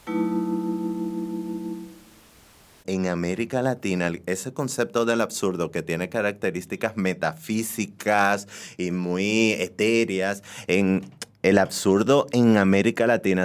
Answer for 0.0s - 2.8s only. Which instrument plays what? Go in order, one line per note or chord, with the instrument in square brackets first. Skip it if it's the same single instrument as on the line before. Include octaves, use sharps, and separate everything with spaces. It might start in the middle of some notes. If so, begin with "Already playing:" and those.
[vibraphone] F#3 A3 D#4 E4 B4 A5